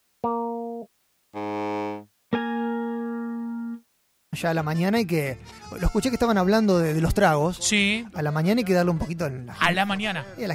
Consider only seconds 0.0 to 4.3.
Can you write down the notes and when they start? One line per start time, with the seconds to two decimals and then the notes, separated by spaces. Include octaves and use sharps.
0.24 A#3
1.35 G#2
2.33 A#3 A#4 G#5 A#5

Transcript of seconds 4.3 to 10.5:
Ya a la mañana hay que. Lo escuché que estaban hablando de, de los tragos. Sí. A la mañana hay que darle un poquito en la, A la mañana. a la